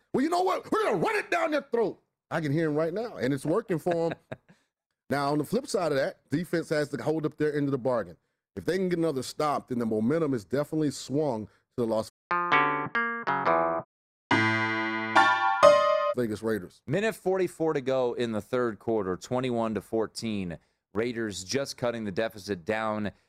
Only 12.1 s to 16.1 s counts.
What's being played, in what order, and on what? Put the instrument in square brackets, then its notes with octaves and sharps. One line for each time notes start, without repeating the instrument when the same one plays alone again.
[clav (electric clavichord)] F3
D3 B3 C#4 F#4 G4
A#3
C#3 F#3
E2 E3 F3
[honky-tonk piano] A2
G5 A5 B5 C#6 F6 A6
D5 D#5 C6 D#6